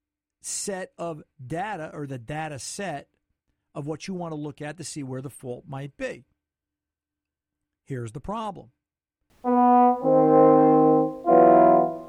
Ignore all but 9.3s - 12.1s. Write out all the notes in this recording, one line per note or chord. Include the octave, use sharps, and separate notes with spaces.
B3
D#3 C4
E3 F#3 B3 E4 F4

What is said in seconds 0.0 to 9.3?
set of data or the data set of what you want to look at to see where the fault might be. Here's the problem